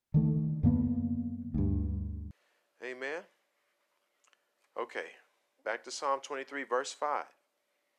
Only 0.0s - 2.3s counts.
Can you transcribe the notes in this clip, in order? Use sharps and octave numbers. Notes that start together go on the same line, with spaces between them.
D3 D#3 A3
F#2 D3 A#3 B3
D2 G2